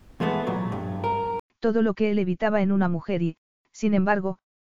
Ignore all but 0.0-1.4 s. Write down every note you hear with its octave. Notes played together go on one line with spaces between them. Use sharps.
E2 G#3 A3 B3
A#2 F#3
G2
A#4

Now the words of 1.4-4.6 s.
todo lo que él evitaba en una mujer y, sin embargo,